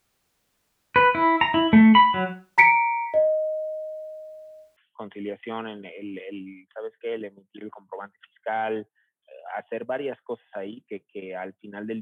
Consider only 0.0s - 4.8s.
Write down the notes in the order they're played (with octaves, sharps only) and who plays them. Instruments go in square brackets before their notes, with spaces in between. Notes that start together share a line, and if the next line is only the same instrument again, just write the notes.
[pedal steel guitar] B4
E4
A#5
E4
A3
B5
F#3
[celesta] A#5 B6 C#7 D7
D#5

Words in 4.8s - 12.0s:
conciliación en el, el ¿sabes qué? El emitir el comprobante fiscal, eh, hacer varias cosas ahí que, que al final del